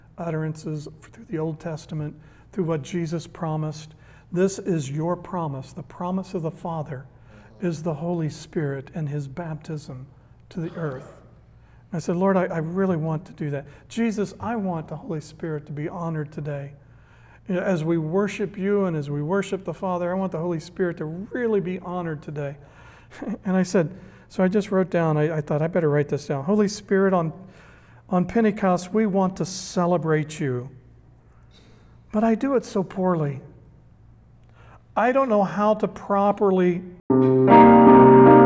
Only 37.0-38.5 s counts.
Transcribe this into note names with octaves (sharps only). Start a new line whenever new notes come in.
C3
G3 A#3 D#4
C3
G3 A#3 D#4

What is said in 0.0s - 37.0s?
utterances through the Old Testament, through what Jesus promised. This is your promise. The promise of the Father is the Holy Spirit and his baptism to the earth. I said, Lord, I, I, really want to do that. Jesus, I want the Holy Spirit to be honored today. As we worship you and as we worship the Father, I want the Holy Spirit to really be honored today. And I said, so I just wrote down, I, I thought I better write this down. Holy Spirit, on, on Pentecost, we want to celebrate you. But I do it so poorly. I don't know how to properly